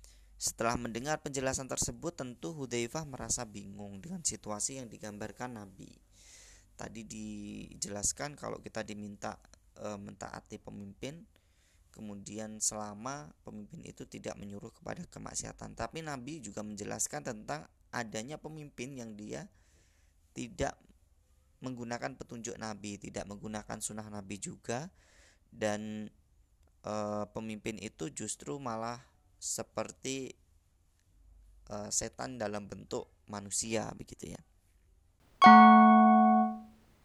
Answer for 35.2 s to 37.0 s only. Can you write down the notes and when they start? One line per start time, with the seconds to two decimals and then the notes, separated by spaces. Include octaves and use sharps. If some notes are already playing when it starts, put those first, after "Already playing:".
35.42 A3 F#5 C#6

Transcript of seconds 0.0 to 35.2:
Setelah mendengar penjelasan tersebut, tentu Hudzaifah merasa bingung dengan situasi yang digambarkan Nabi. Tadi dijelaskan kalau kita diminta e, mentaati pemimpin, kemudian selama pemimpin itu tidak menyuruh kepada kemaksiatan. Tapi Nabi juga menjelaskan tentang adanya pemimpin yang dia tidak menggunakan petunjuk Nabi, tidak menggunakan sunnah Nabi juga, dan e, pemimpin itu justru malah seperti e, setan dalam bentuk manusia begitu ya.